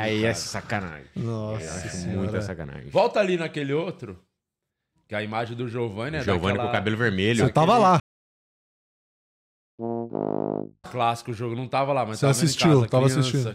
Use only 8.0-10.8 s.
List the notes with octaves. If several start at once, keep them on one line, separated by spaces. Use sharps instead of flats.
A#2
G#1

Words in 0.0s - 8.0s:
Aí é sacanagem. Nossa Acho senhora. muita sacanagem. Volta ali naquele outro, que a imagem do Giovanni é Giovanni daquela- com o cabelo vermelho. Você tava lá.